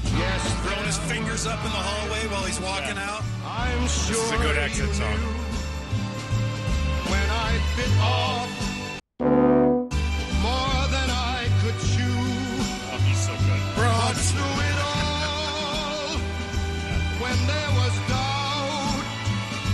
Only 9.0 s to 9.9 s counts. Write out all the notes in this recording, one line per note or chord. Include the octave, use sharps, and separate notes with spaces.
D2 B3